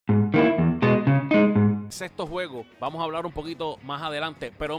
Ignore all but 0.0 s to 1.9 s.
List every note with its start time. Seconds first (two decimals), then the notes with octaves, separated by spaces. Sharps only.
0.09 G#2
0.34 D#3 A#3 E4
0.58 E2
0.82 B2 G#3 B3
1.07 C#3
1.31 G#3 D#4
1.55 G#2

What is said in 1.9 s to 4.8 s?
sexto juego? Vamos a hablar un poquito más adelante. Pero